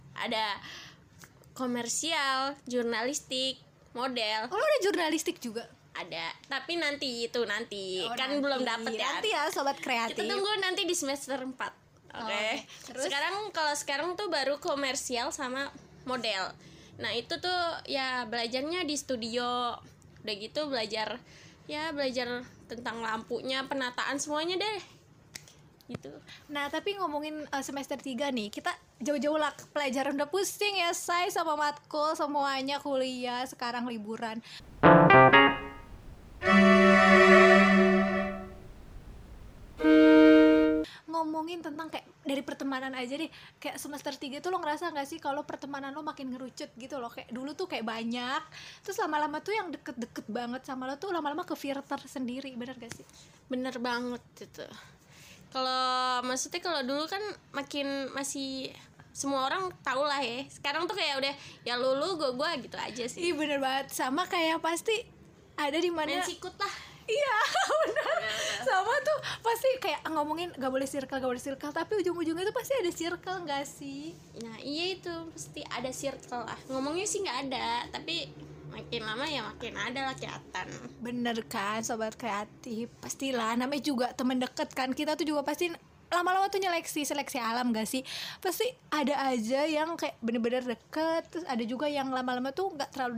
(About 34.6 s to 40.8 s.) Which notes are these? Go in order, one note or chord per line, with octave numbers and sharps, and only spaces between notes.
D3 E3 F3
C3 G4
C#4 G#4 A#5
G3 F#4 D5 E5
D#4 A#4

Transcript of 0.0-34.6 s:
Ada komersial, jurnalistik, model, Oh lo ada jurnalistik juga? Ada. Tapi nanti itu nanti Oh, kan nanti. belum dapet ya. Nanti ya sobat kreatif Kita tunggu nanti di semester 4 Oke. Oke, terus? Sekarang kalau sekarang tuh baru komersial sama model. Nah, itu tuh ya belajarnya di studio. Udah gitu belajar ya belajar tentang lampunya, penataan semuanya deh. Gitu. Nah tapi ngomongin uh, semester 3 nih Kita jauh-jauh lah pelajaran udah pusing ya Say sama matkul semuanya kuliah Sekarang liburan